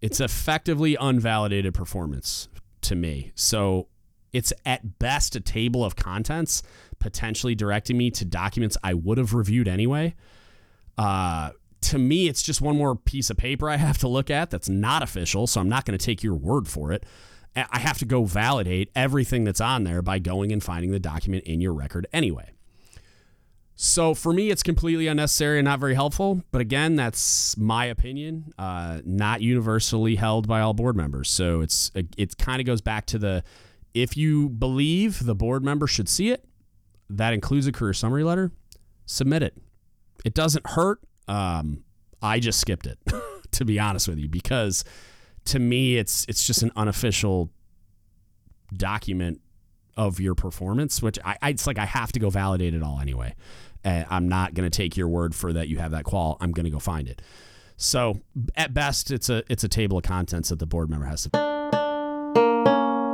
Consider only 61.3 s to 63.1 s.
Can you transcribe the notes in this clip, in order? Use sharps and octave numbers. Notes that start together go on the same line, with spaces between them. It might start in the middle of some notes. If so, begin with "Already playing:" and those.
D4
D4
A#3
C#4